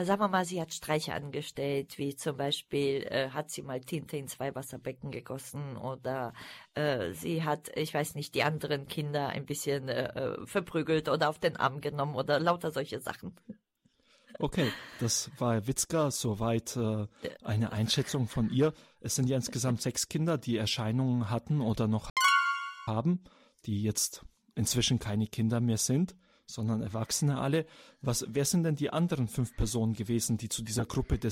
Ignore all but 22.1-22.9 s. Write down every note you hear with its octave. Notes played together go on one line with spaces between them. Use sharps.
C6 C#6 F6 F#6